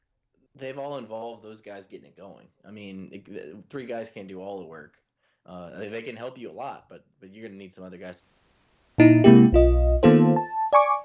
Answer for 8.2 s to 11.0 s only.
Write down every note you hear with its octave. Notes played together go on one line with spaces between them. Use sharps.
A#2 D#4 E4
C3 G#3 A#3 E4 G4
B1 F4 D#5
D#3 A#3 B3 F4 A4 C5
A5
D5 G#5 C#6 D6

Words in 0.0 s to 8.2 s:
they've all involved those guys getting it going. I mean, three guys can't do all the work. Uh, they can help you a lot, but but you're gonna need some other guys